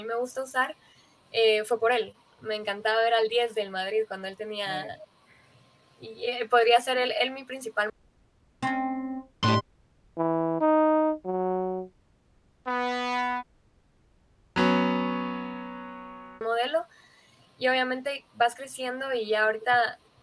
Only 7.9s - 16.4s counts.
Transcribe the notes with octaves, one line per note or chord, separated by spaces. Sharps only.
C4 C#4
A2 D4 G4 C6
E3
D#4
F#3
B3
F#3 B3 C#4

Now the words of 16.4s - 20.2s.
modelo. Y obviamente vas creciendo y ya ahorita